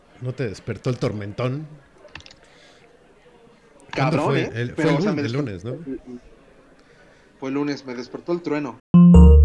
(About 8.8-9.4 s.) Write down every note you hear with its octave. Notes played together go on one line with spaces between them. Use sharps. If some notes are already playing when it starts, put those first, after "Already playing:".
F3
D2 A#4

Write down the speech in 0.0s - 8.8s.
no te despertó el tormentón? ¿Cuándo Cabrón, fue? ¿eh? El- Pero, fue el o sea, lunes, el lunes, ¿no? Fue el lunes, me despertó el trueno.